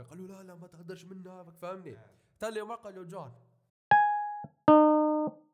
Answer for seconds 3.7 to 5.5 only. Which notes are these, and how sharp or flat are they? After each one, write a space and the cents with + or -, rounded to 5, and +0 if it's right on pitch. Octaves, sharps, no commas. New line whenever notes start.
G#5 +0
D#4 -35